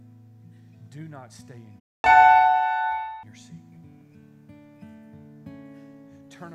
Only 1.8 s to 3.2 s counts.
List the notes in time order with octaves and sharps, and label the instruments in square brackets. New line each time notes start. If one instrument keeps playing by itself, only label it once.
[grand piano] F#5 A5